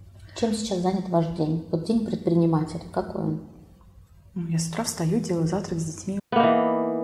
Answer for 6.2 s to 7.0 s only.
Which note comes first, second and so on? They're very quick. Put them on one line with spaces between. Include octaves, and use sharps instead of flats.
B3 A#3 D#4 E3